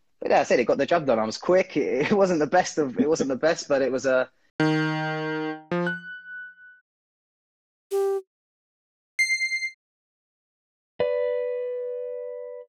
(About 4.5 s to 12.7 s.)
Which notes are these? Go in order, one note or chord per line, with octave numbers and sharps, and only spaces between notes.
D#3
F3
F#6
G4
C7
B4 D5